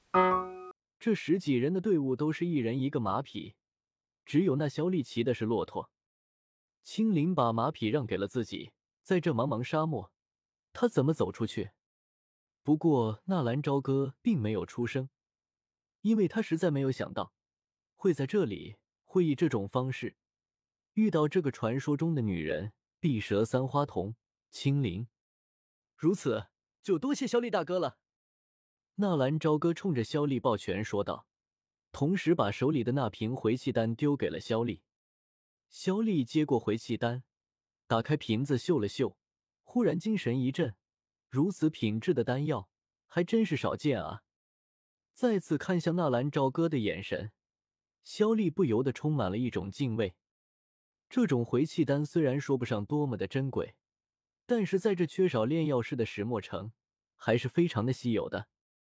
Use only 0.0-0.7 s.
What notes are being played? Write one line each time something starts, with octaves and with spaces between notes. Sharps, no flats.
F#3 D#6
C#6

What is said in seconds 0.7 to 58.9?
这十几人的队伍都是一人一个马匹，只有那肖丽骑的是骆驼。青灵把马匹让给了自己，在这茫茫沙漠，他怎么走出去？不过纳兰朝歌并没有出声，因为他实在没有想到会在这里会以这种方式遇到这个传说中的女人——碧蛇三花童青灵。如此，就多谢萧厉大哥了。纳兰朝歌冲着萧厉抱拳说道，同时把手里的那瓶回气丹丢给了萧厉。萧厉接过回气丹，打开瓶子嗅了嗅，忽然精神一振，如此品质的丹药还真是少见啊！再次看向纳兰朝歌的眼神，萧厉不由得充满了一种敬畏。这种回气丹虽然说不上多么的珍贵，但是在这缺少炼药师的石墨城，还是非常的稀有的。